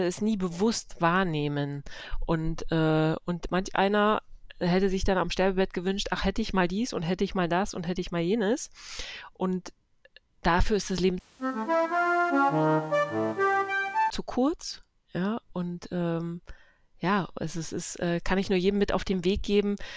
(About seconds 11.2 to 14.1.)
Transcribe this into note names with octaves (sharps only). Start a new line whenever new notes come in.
C4
A3
E4
F4
C#4
D#3
D5
A2
G4
G5
A5